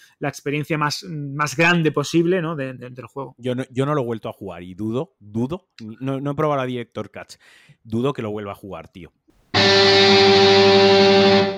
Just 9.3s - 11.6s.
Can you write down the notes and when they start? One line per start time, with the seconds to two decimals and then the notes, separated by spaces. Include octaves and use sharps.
9.55 G#2 G3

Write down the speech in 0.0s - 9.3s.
la experiencia más, más grande posible ¿no? del juego. Yo no, yo no lo he vuelto a jugar y dudo, dudo, no, no he probado la Director Catch, dudo que lo vuelva a jugar, tío.